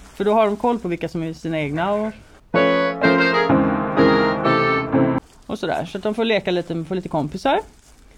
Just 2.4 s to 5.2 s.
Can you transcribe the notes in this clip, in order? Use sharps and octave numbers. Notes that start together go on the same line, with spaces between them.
F3 A3 C#4 B4 C#5
F3 A3 C#4 A#4 C5
A#4 C5
G#4 A#4
D#2 C#3 E3 G#3 C4
D#2 C#3 E3 G#3 C4 G#4 A#4
C#2 C3 E3 A3 C4 G4 A4
C#2 C3 E3 A3 C4